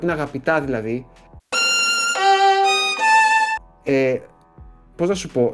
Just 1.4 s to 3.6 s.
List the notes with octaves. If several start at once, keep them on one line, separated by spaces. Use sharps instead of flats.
F6
G4
D#6
A5